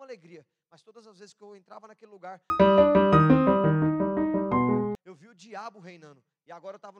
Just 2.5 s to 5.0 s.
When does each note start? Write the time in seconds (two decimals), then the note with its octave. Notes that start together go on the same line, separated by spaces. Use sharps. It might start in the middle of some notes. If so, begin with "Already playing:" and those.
Already playing: D#6
2.60 G3
2.78 D4
2.95 G3
3.12 D#3 D#6
3.30 C4
3.47 G3
3.64 D#3
3.82 D#4
4.00 G3
4.17 D#4
4.34 G3
4.51 B2 C6
4.69 G#3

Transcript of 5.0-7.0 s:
eu vi o diabo reinando. E agora eu estava